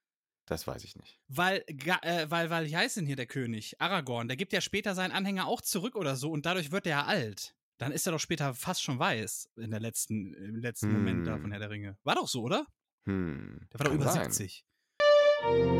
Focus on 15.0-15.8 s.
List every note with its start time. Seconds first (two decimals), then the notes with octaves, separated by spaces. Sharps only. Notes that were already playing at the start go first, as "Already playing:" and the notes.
Already playing: D5
15.41 E2 C3 F3 A#4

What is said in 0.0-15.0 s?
Das weiß ich nicht. Weil, äh, weil, weil, wie heißt denn hier der König? Aragorn, der gibt ja später seinen Anhänger auch zurück oder so und dadurch wird er ja alt. Dann ist er doch später fast schon weiß in der letzten, im letzten Hm. Moment da von Herr der Ringe. War doch so, oder? Hm. Der war doch über sein. 70.